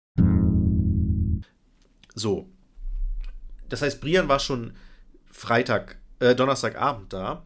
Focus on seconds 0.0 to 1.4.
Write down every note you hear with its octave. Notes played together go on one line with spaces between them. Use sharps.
D#1 F2 G#2